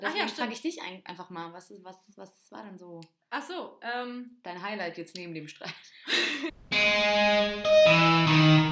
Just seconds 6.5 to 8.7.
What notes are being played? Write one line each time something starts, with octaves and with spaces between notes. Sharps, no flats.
G#3
D#5
E3
D#3